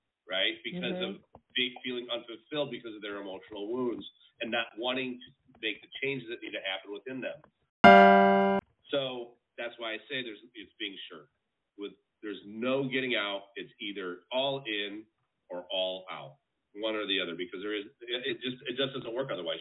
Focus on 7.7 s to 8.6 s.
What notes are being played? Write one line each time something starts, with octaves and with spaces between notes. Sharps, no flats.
G3 F5